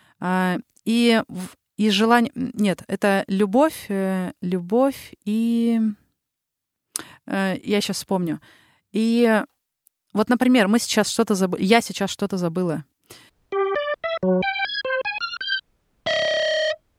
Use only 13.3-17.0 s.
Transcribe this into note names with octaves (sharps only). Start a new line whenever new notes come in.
G4
D5
E5
F#3
G5
G#6
C5
G#5
F6
G6
D#5 E5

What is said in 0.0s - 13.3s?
А, и и желание. Нет, это любовь, любовь и я сейчас вспомню. И вот, например, мы сейчас что-то забыли, я сейчас что-то забыла.